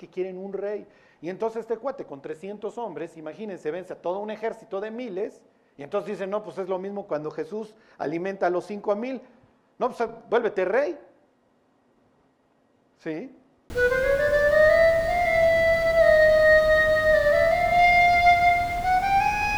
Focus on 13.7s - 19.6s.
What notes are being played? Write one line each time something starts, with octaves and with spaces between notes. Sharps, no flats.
B4
C5
C#5
D5
D5
D#5
E5
F5
E5
E5
D#5
D5
E5
F5
F5
F#5
G5
G#5